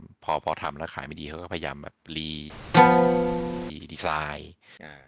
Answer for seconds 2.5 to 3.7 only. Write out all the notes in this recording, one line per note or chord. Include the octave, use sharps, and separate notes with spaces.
F3 B3